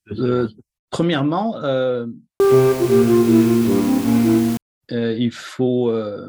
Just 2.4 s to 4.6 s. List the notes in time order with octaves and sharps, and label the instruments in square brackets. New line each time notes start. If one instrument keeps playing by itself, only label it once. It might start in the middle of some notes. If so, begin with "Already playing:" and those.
Already playing: [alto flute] G4
[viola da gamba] C3
[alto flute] F4
[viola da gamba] A#2 [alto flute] G4
[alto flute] F4
[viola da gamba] A#2 [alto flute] E4
[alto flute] F4
[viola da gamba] G2 [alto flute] G4
[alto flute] C4
[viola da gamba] A#2 [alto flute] C#4
[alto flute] E4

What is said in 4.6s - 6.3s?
euh, il faut